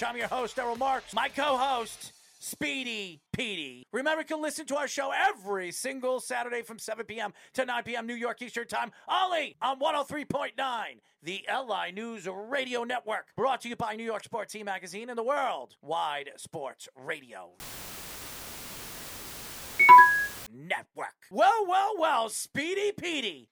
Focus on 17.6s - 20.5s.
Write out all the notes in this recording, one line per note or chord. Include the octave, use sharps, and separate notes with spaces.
C#7
B5
G#6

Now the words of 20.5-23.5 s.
Network. Well, well, well, Speedy Petey.